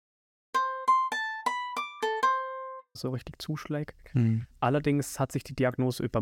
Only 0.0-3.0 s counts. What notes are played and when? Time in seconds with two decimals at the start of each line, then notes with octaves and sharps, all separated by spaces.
0.54 C5
0.88 C6
1.12 A5
1.46 B5
1.77 D6
2.02 A4
2.23 C5